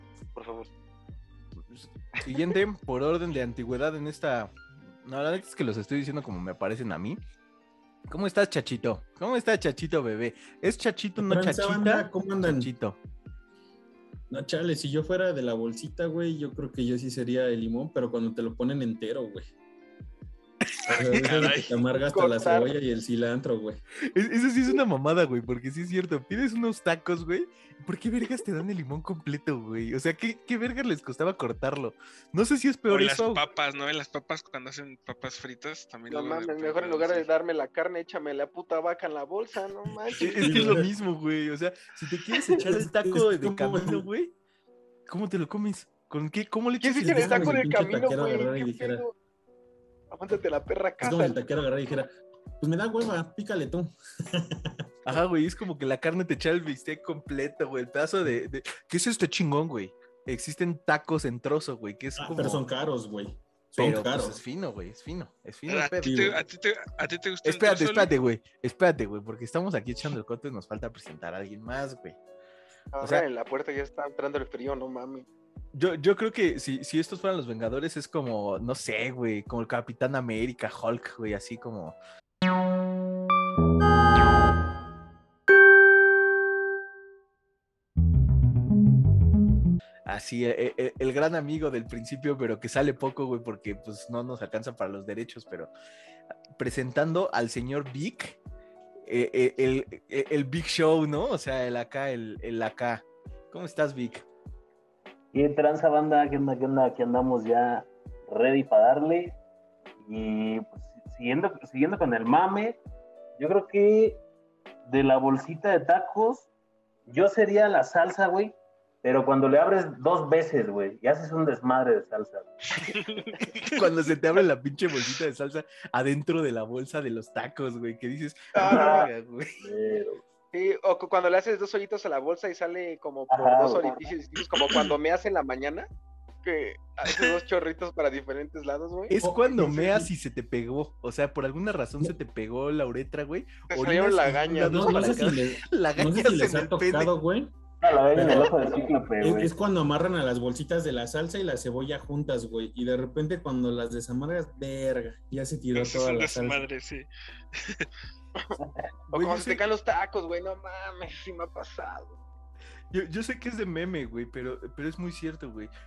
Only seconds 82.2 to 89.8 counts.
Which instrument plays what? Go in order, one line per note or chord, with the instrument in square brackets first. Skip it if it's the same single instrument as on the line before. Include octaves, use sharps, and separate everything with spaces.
[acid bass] F#3
[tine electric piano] D6
E2
[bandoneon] A#2 G#4 G6
[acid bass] B1
[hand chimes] G4 G6
[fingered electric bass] E2
C2
C2
B2
B2
G#3
C3
G1
E2
G#3
B1
F3